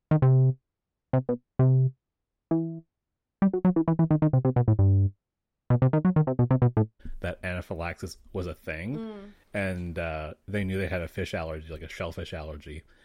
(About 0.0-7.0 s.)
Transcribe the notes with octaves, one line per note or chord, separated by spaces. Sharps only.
D#3
C3
C3
B2
C3
E3
G3
F#3
F#3
E3
E3
E3
D#3
D#3
C3
C3
B2
A2
G2
B2
C3
D#3
F#3
D#3
C3
B2
C3
B2
A2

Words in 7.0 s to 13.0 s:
that anaphylaxis was a thing, and uh, they knew they had a fish allergy, like a shellfish allergy,